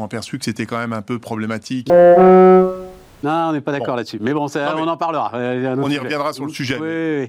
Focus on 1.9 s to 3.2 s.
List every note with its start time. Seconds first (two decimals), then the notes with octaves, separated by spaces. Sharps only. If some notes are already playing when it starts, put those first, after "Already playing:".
Already playing: F3
2.16 F#3